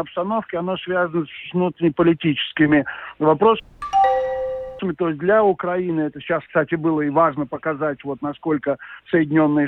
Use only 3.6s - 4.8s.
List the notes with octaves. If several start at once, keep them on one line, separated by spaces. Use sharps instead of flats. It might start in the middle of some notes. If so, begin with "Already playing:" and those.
D6
G5
C5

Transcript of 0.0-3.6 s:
обстановки, оно связано с внутриполитическими вопросами